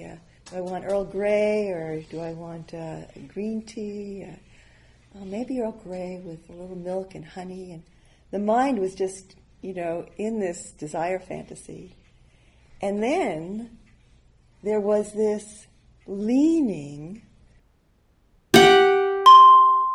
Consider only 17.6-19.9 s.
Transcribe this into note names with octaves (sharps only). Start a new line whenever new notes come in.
G4 F#5
C6